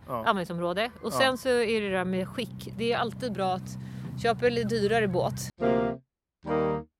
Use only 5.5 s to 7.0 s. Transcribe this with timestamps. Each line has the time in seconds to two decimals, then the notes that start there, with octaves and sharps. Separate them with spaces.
5.60 D2 C3 F3 A#3
6.45 D#2 D#3 G3 A#3 D#4